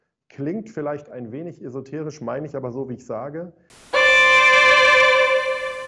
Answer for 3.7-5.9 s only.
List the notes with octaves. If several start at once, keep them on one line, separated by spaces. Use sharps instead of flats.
C5 D5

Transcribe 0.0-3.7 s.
klingt vielleicht ein wenig esoterisch, meine ich aber so, wie ich sage.